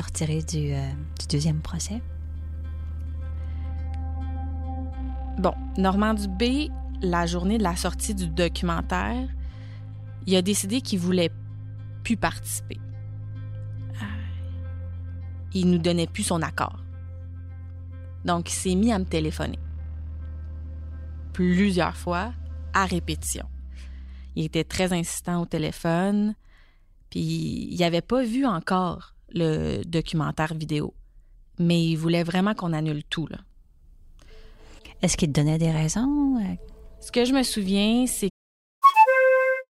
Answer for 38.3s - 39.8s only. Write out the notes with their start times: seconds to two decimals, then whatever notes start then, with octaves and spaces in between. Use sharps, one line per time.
38.83 C#6
38.95 A5
39.06 C5